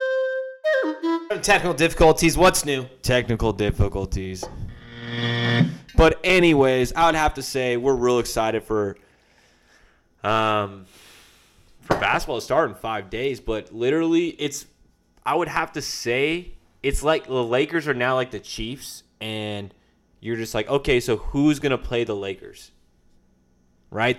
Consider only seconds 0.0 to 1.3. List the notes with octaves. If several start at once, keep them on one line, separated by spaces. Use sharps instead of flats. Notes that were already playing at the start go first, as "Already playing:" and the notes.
Already playing: C5
D#5
C5
D#4
E4